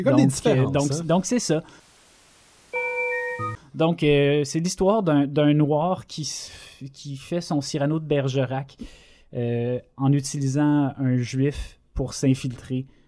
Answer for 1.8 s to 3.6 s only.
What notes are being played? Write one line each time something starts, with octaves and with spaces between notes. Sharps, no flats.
B4 A#5 D7
A#6
A2 D#6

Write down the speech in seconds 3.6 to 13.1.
Donc euh, c'est l'histoire d'un noir qui, fait son Cyrano de Bergerac en utilisant un juif pour s'infiltrer